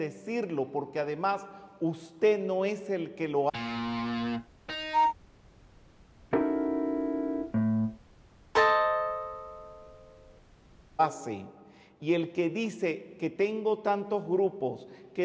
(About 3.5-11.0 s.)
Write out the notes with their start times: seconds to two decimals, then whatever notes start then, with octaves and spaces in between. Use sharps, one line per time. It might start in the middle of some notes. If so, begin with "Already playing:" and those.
3.54 A#2
4.70 D#4
4.94 A#5
6.33 C#4 D#4 E4 F#4 A4 A#4
7.54 A2
8.55 A4 C5 D#5 A5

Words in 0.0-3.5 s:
decirlo porque además usted no es el que lo